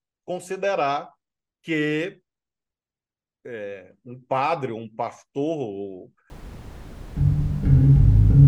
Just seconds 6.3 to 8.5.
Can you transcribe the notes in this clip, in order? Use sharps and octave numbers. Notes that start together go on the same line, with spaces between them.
G2 D3
G3
E2 C3
C#2
G#1 E3
C#3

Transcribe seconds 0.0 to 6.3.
considerar que é, um padre, um pastor,